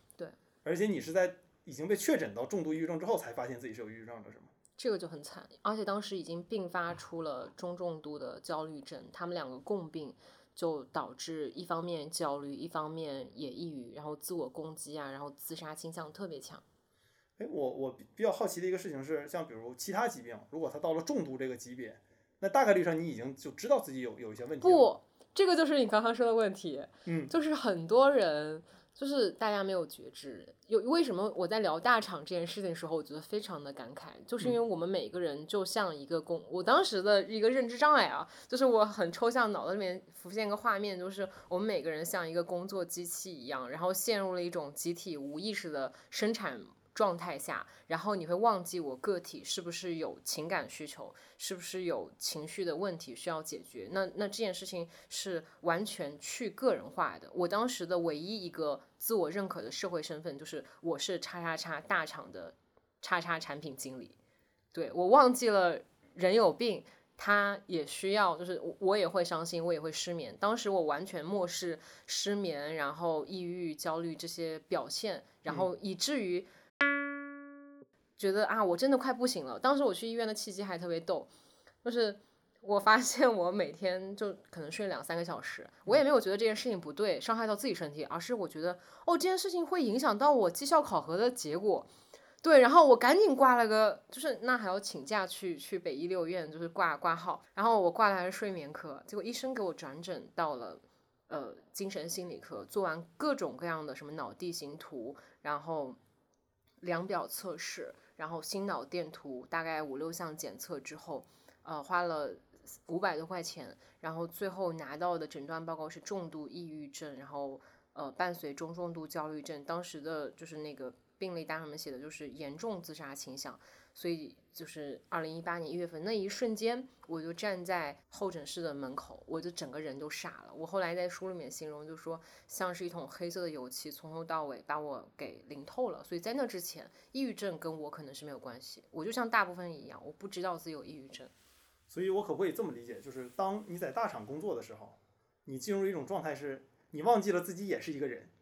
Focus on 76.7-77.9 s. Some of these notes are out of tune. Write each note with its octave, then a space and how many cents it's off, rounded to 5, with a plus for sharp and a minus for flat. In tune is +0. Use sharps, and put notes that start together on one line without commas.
C#4 +40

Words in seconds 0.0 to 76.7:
对。而且你是在已经被确诊到重度抑郁症之后，才发现自己是有抑郁症的，是吗？这个就很惨，而且当时已经并发出了中重度的焦虑症，他们两个共病，就导致一方面焦虑，一方面也抑郁，然后自我攻击啊，然后自杀倾向特别强。哎，我我比较好奇的一个事情是，像比如其他疾病，如果他到了重度这个级别，那大概率上你已经就知道自己有有一些问题。不，这个就是你刚刚说的问题，嗯，就是很多人。就是大家没有觉知，有为什么我在聊大厂这件事情的时候，我觉得非常的感慨，就是因为我们每个人就像一个工，我当时的一个认知障碍啊，就是我很抽象，脑子里面浮现一个画面，就是我们每个人像一个工作机器一样，然后陷入了一种集体无意识的生产状态下，然后你会忘记我个体是不是有情感需求，是不是有情绪的问题需要解决。那那这件事情是完全去个人化的。我当时的唯一一个自我认可的社会身份就是我是叉叉叉大厂的叉叉产品经理。对我忘记了人有病。他也需要，就是我也会伤心，我也会失眠。当时我完全漠视失眠，然后抑郁、焦虑这些表现，然后以至于